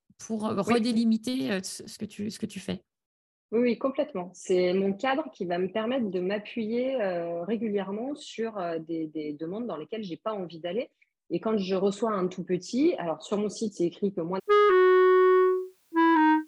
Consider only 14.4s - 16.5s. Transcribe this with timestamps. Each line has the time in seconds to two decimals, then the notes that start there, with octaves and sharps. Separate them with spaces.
14.49 G#4
14.70 F#4
15.94 E4
16.15 D#4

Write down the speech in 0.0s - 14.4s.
pour euh, redélimiter ce, que tu, ce que tu fais? Oui, complètement. C'est mon cadre qui va me permettre de m'appuyer régulièrement sur des, des, demandes dans lesquelles j'ai pas envie d'aller et quand je reçois un tout petit, alors sur mon site, c'est écrit que moins